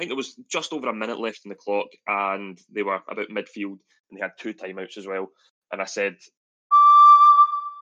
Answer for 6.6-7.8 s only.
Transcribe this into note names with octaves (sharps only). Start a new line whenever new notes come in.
D6